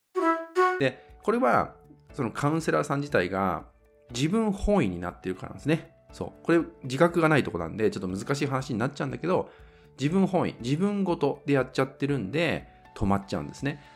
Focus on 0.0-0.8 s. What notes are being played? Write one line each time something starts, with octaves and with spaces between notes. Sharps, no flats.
F#4
E4
F#4